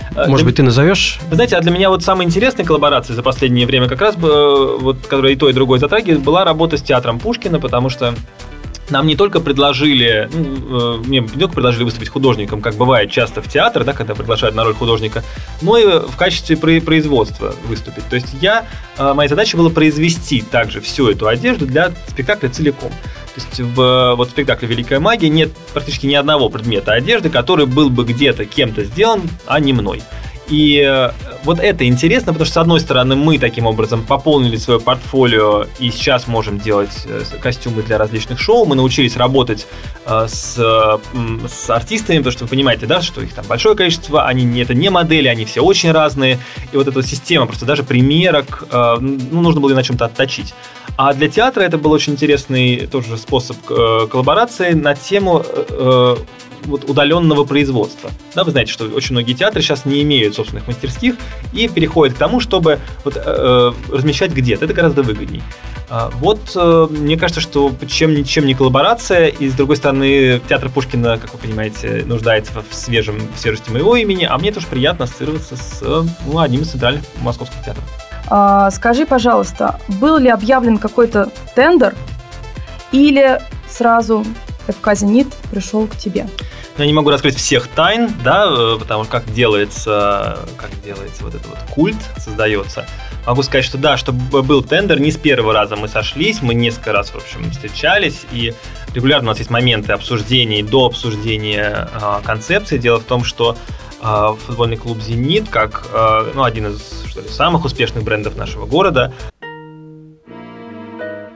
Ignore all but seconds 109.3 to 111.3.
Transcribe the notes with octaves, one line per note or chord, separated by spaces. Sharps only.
D#3 A#4
A#1 A#3 E4
G#2
G#2 B4 D#5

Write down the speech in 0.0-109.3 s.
Э, Может для... быть, ты назовешь? Вы знаете, а для меня вот самая интересная коллаборация за последнее время как раз, вот, которая и то, и другое затрагивает, была работа с театром Пушкина, потому что нам не только предложили, ну, э, мне не только предложили выступить художником, как бывает часто в театр, да, когда приглашают на роль художника, но и в качестве производства выступить. То есть я, э, моя задача была произвести также всю эту одежду для спектакля целиком. То есть в вот, спектакле «Великая магия» нет практически ни одного предмета одежды, который был бы где-то кем-то сделан, а не мной. И э, вот это интересно, потому что, с одной стороны, мы таким образом пополнили свое портфолио и сейчас можем делать э, костюмы для различных шоу. Мы научились работать э, с, с артистами, потому что вы понимаете, да, что их там большое количество, они это не модели, они все очень разные. И вот эта система, просто даже примерок, ну, нужно было на чем-то отточить. А для театра это был очень интересный тоже способ коллаборации на тему вот удаленного производства. Да, вы знаете, что очень многие театры сейчас не имеют собственных мастерских и переходят к тому, чтобы вот, э, э размещать где-то. Это гораздо выгодней. А, вот э, мне кажется, что чем, чем не коллаборация, и с другой стороны, театр Пушкина, как вы понимаете, нуждается в, свежем, в свежести моего имени, а мне тоже приятно ассоциироваться с ну, одним из центральных московских театров. А, скажи, пожалуйста, был ли объявлен какой-то тендер или сразу ФК «Зенит» пришел к тебе? Я не могу раскрыть всех тайн, да, э, потому как делается, как делается вот этот вот культ, создается. Могу сказать, что да, что был тендер, не с первого раза мы сошлись, мы несколько раз, в общем, встречались, и регулярно у нас есть моменты обсуждений до обсуждения э, концепции. Дело в том, что футбольный клуб «Зенит», как э, ну, один из что ли, самых успешных брендов нашего города,